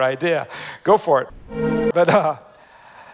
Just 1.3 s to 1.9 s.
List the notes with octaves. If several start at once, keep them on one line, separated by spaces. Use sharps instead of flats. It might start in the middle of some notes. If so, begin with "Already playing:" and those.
D#3 A3 C4 A#4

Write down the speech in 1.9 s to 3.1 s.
But uh,